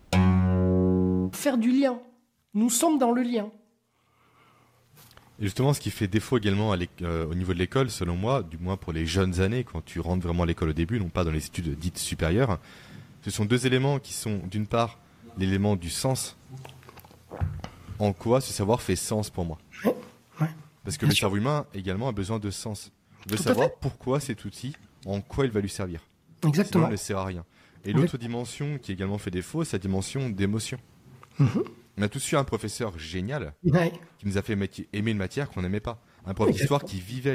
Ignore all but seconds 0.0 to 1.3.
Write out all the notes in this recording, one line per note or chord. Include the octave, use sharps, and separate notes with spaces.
F#2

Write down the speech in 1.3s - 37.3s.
faire du lien. Nous sommes dans le lien. Et justement, ce qui fait défaut également euh, au niveau de l'école, selon moi, du moins pour les jeunes années, quand tu rentres vraiment à l'école au début, non pas dans les études dites supérieures, ce sont deux éléments qui sont, d'une part, l'élément du sens. En quoi ce savoir fait sens pour moi Parce que le cerveau humain également a besoin de sens. Je veux savoir pourquoi cet outil, en quoi il va lui servir. Exactement. Sinon, il ne sert à rien. Et l'autre dimension qui également fait défaut, c'est la dimension d'émotion. Mhm. On a tous eu un professeur génial qui nous a fait aimer une matière qu'on n'aimait pas. Un prof d'histoire qui vivait